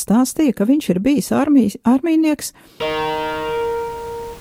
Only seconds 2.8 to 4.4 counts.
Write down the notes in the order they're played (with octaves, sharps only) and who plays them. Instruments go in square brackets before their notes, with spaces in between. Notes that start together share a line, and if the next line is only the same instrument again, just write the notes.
[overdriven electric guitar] A#4 D#5